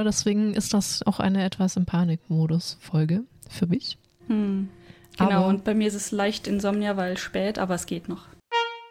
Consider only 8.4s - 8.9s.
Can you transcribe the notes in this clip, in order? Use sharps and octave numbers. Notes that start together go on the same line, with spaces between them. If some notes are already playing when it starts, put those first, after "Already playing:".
A#4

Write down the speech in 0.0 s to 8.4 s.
Deswegen ist das auch eine etwas im Panikmodus-Folge für mich. Hm. Genau, Aber- und bei mir ist es leicht Insomnia, weil spät, aber es geht noch.